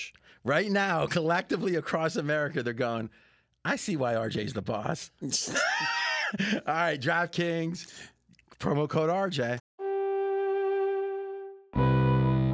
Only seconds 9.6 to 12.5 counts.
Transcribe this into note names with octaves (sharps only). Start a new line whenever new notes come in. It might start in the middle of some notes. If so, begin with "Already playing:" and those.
G4
C2 C3 B4